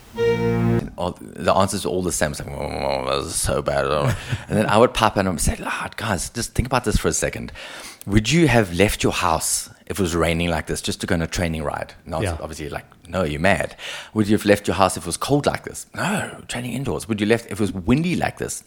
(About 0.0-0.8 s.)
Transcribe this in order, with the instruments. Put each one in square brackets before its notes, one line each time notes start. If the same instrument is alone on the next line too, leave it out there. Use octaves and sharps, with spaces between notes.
[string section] A#1 A#2 F3 A#4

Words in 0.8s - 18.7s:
And all, the answers are all the same. It's like, oh, this is so bad. and then I would pop in and say, oh, guys, just think about this for a second. Would you have left your house if it was raining like this just to go on a training ride? And yeah. obviously like, no, you're mad. Would you have left your house if it was cold like this? No, training indoors. Would you left if it was windy like this?